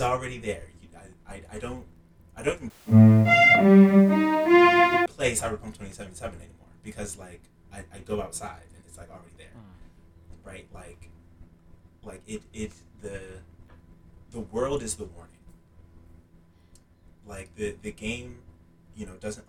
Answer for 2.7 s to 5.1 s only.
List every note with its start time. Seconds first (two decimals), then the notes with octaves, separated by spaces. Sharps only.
2.90 A2
3.29 F5
3.61 G3
4.10 D#4
4.48 F4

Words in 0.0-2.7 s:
already there. You, I, I, I don't I don't even